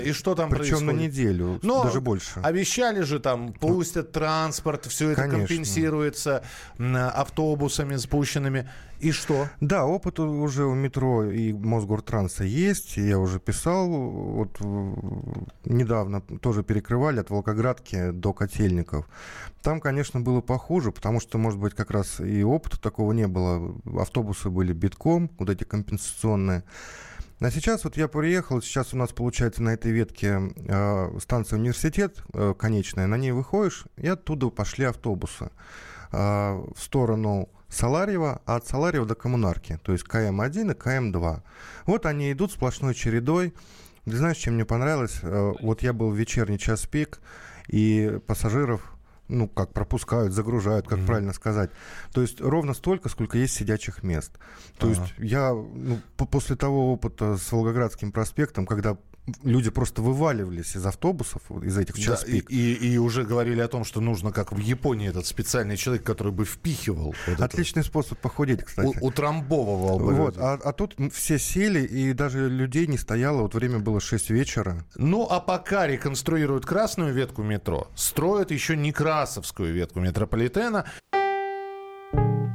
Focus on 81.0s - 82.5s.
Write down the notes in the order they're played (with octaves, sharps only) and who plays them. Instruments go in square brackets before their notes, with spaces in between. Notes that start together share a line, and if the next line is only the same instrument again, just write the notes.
[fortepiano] G4
[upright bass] A#2 F#3 [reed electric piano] D3 G#4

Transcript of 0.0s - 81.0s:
И что там Причем происходит? на неделю, Но даже больше. Обещали же там, пустят транспорт, все это Конечно. компенсируется автобусами спущенными. И что? Да, опыт уже у метро и Мосгортранса есть. Я уже писал, вот недавно тоже перекрывали от Волгоградки до Котельников. Там, конечно, было похуже, потому что, может быть, как раз и опыта такого не было. Автобусы были битком, вот эти компенсационные. А сейчас вот я приехал, сейчас у нас получается на этой ветке э, станция университет э, конечная, на ней выходишь, и оттуда пошли автобусы э, в сторону Саларьева, а от Саларьева до Коммунарки, то есть КМ-1 и КМ-2. Вот они идут сплошной чередой. Ты знаешь, чем мне понравилось? Э, вот я был в вечерний час пик, и пассажиров ну, как пропускают, загружают, как mm-hmm. правильно сказать. То есть ровно столько, сколько есть сидячих мест. То ага. есть я ну, после того опыта с Волгоградским проспектом, когда люди просто вываливались из автобусов, из этих час да, пик. И, и, уже говорили о том, что нужно, как в Японии, этот специальный человек, который бы впихивал. Вот Отличный это. способ похудеть, кстати. У, утрамбовывал бы. Вот, а, а тут все сели, и даже людей не стояло. Вот время было 6 вечера. Ну, а пока реконструируют красную ветку метро, строят еще Некрасовскую ветку метрополитена.